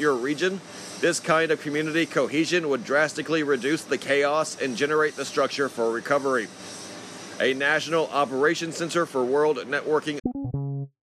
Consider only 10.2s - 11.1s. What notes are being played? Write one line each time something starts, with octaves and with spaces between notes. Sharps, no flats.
B3
C#4
B2
C#3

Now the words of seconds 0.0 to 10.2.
your region, this kind of community cohesion would drastically reduce the chaos and generate the structure for recovery. A national operations center for world networking